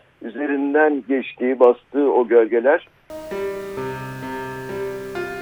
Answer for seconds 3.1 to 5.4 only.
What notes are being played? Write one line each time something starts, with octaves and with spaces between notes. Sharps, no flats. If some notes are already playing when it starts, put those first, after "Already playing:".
Already playing: D#4
G3
C3
C3
G3
F4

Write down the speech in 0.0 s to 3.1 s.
üzerinden geçtiği, bastığı o gölgeler